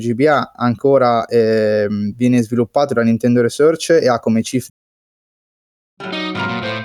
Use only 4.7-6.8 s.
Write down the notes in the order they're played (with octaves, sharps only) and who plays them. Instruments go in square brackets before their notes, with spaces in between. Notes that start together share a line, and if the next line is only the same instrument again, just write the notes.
[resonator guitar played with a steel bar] A2 G3 [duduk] F#3
[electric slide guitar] D#4 [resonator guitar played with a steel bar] D5
[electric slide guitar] G#2 C3 [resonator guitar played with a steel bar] B3 F4 A#5
[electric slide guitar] A#2
[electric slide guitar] A2 A3 [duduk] C5